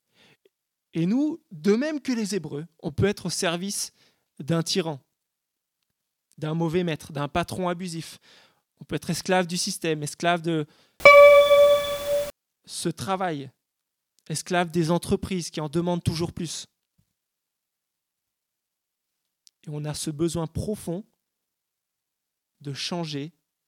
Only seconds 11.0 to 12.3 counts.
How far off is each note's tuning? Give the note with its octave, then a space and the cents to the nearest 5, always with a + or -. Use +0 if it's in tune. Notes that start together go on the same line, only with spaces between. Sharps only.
D5 -35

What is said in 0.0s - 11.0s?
Et nous, de même que les Hébreux, on peut être au service d'un tyran, d'un mauvais maître, d'un patron abusif. On peut être esclave du système, esclave de